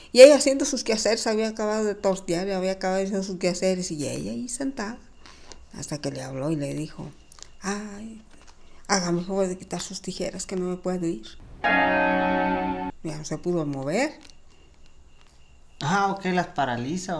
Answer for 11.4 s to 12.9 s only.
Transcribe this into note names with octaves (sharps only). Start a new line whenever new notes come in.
F#3 C#4 D#4 F#4 F5 G#5 A5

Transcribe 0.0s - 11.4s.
Y ella haciendo sus quehaceres, había acabado de tortear, y había acabado de hacer sus quehaceres, y ella ahí sentada. Hasta que le habló y le dijo, ay, hágame favor de quitar sus tijeras, que no me puedo ir.